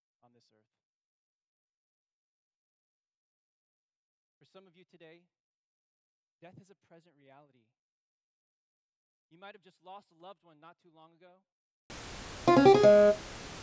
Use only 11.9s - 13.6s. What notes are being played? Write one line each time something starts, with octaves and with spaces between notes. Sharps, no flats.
F4
C#4
G4
G#4
G#3